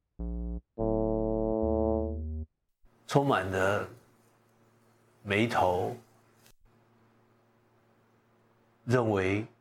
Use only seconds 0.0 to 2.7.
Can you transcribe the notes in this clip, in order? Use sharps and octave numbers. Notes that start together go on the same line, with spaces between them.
A#1
D1 A2
D#2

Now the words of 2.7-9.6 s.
充满了眉头。认为